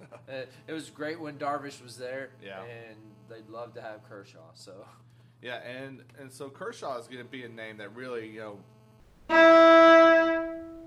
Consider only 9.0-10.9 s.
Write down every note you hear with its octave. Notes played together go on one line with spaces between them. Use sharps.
E4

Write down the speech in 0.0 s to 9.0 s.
It was great when Darvish was there, Yeah. and they'd love to have Kershaw. So yeah, and and so Kershaw is going to be a name that really you know